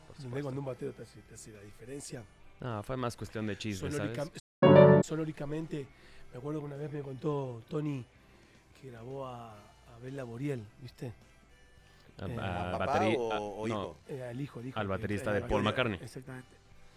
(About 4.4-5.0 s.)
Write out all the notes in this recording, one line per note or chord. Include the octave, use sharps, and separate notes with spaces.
G1 G2 D3 F#3 C#5
D5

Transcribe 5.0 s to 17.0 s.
sonóricamente, me acuerdo que una vez me contó Tony que grabó a, a Bella Boriel, ¿viste? A- Eh, a ¿Papá bateri- o- a- o no, hijo? El hijo, el hijo. Al baterista eh, de Paul McCartney. Exactamente.